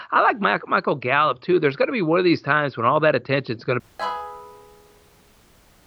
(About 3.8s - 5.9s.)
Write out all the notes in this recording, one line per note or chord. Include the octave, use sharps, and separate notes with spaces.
G#4 B4 C5 E5 G#5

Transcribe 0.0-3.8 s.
I like Mac, Michael Gallup too. There's going to be one of these times when all that attention is going to